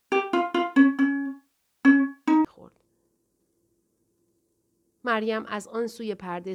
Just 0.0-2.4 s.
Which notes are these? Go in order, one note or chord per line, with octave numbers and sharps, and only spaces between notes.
G4
F4
F4
C#4
C#4
C#4
D#4